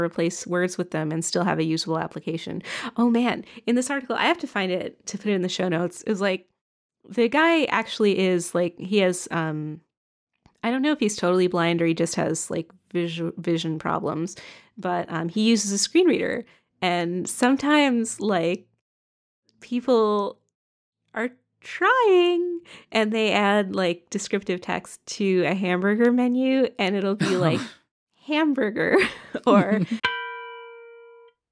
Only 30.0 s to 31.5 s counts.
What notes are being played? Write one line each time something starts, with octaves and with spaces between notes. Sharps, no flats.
A#4 B5 G6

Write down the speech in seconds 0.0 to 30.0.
replace words with them and still have a usable application. Oh man, in this article, I have to find it to put it in the show notes. Was like the guy actually is like he has um I don't know if he's totally blind or he just has like visual vision problems, but um he uses a screen reader and sometimes like people are trying. And they add like descriptive text to a hamburger menu and it'll be like hamburger or